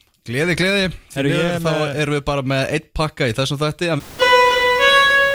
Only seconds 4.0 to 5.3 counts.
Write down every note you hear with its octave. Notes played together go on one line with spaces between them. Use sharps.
B4
B4
C#5